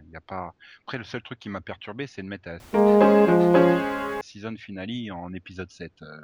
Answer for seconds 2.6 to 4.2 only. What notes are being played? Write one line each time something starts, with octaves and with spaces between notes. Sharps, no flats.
G#3 A#3
C#4 G#4 C5
F3 G#3
C#4 G#4 C5